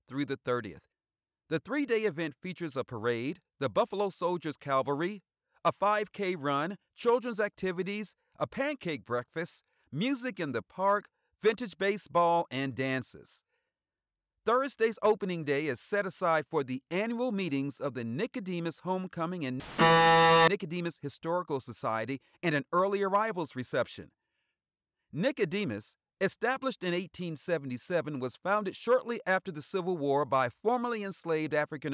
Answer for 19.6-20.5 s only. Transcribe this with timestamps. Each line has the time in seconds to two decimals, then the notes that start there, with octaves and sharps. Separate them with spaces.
19.79 E3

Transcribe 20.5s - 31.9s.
Nicodemus Historical Society and an early arrivals reception. Nicodemus, established in 1877, was founded shortly after the Civil War by formerly enslaved African